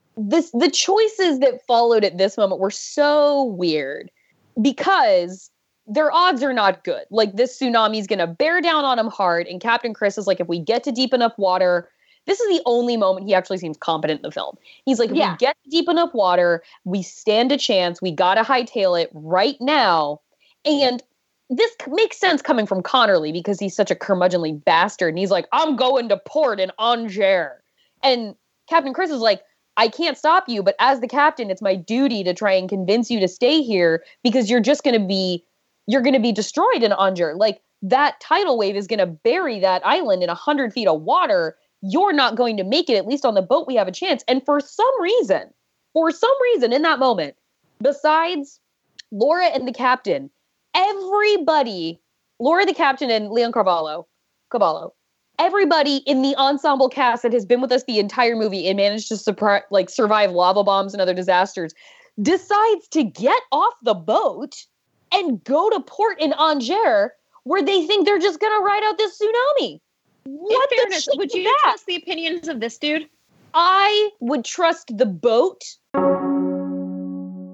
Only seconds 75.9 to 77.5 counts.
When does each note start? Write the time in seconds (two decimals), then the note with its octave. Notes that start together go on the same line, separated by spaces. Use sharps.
75.94 F#3 C#4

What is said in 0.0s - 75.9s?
this the choices that followed at this moment were so weird because their odds are not good. Like this tsunami is going to bear down on him hard and Captain Chris is like if we get to deep enough water this is the only moment he actually seems competent in the film. He's like, if Yeah. we get to deep enough water, we stand a chance. We got to hightail it right now. And this makes sense coming from Connerly because he's such a curmudgeonly bastard. And he's like, I'm going to port in Angers. And Captain Chris is like, I can't stop you, but as the captain, it's my duty to try and convince you to stay here because you're just going to be, you're going to be destroyed in Angers. Like that tidal wave is going to bury that island in a hundred feet of water. You're not going to make it. At least on the boat, we have a chance. And for some reason, for some reason, in that moment, besides Laura and the captain, everybody, Laura the captain and Leon Carvalho, Cavallo, everybody in the ensemble cast that has been with us the entire movie and managed to surpri- like survive lava bombs and other disasters, decides to get off the boat and go to port in Angers, where they think they're just gonna ride out this tsunami. What In fairness, would you that? trust the opinions of this dude? I would trust the boat